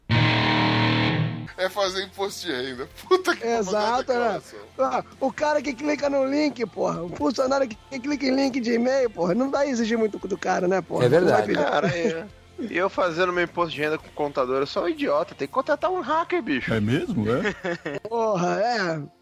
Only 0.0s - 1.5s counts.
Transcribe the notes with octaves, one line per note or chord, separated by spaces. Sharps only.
A#2 D#3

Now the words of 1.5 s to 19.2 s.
é fazer imposto de renda. Puta que Exato, pariu, né? Ah, O cara que clica no link, porra, o funcionário que clica em link de e-mail, porra, não vai exigir muito do cara, né, porra? É verdade. Cara, é. E eu fazendo meu imposto de renda com contador, eu sou um idiota. Tem que contratar um hacker, bicho. É mesmo? É? Porra, é.